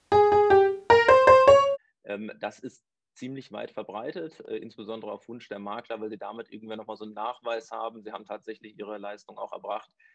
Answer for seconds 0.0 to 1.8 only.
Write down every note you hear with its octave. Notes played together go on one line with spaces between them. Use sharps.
G#4
G#4
G4
A#4
C5
C5
C#5